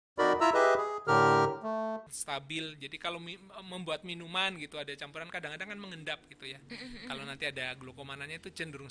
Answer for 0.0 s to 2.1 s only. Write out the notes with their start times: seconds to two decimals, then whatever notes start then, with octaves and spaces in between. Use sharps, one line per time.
0.18 F2 D#4 F#4 A#4 D5 B5
0.41 E4 F4 E5 A#5 E6
0.54 G4 G#4 B4 D#5 E5
0.78 G#4
1.07 A2 D3 G4 A#4 F6
1.63 A3